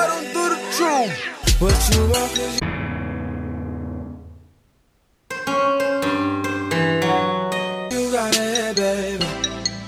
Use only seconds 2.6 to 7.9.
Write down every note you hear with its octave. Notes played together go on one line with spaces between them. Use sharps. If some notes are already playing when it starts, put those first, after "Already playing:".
E2 G#2 C#3
C5
C#4
C5
G2
C5
E3
F#3
D#5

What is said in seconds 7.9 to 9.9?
you got it, baby.